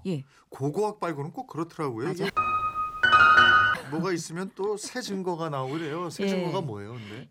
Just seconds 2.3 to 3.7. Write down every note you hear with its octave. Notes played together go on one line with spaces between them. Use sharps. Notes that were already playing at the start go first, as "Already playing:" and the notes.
D#6
F#6
D#6
F6
F#6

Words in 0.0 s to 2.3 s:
예. 고고학 발굴은 꼭 그렇더라고요.